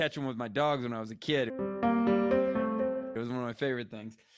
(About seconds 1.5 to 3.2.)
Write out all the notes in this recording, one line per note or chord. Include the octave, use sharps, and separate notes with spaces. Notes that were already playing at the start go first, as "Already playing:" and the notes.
Already playing: C4
G3
A#3
G3
C4
A3
C4